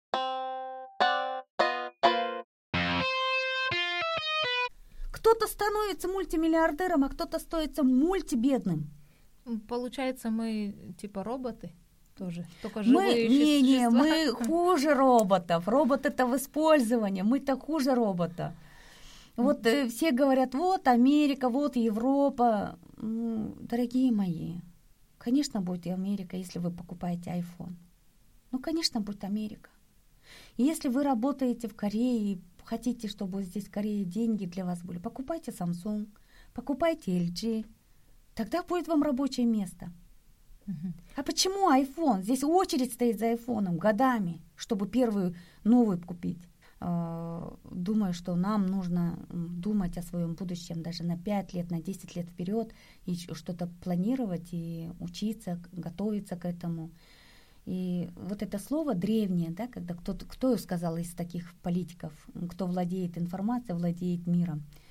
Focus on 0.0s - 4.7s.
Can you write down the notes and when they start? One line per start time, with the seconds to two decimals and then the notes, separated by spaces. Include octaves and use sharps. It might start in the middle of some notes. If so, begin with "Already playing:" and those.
0.14 C4
1.00 C4 D5 F#5
1.59 B3 F4 D#5
2.03 A#3 F4 B4 C5 F5
2.74 F2
3.01 C5
3.72 F4
4.01 E5
4.18 D#5
4.45 B4